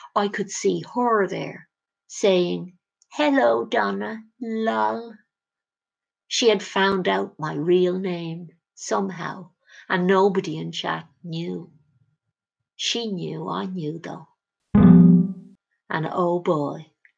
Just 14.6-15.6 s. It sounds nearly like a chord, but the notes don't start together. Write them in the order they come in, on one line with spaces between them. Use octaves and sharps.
G#3 B3 F3 G3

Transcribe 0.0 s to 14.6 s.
I could see her there saying, Hello, Donna, lol. She had found out my real name somehow, and nobody in chat knew. She knew I knew, though.